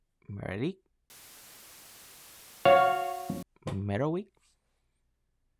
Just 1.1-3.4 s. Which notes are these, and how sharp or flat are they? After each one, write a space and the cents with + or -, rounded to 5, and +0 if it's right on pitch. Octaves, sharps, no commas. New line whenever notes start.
F#4 -20 C#5 +0 F5 +0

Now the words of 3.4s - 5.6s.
Merowick,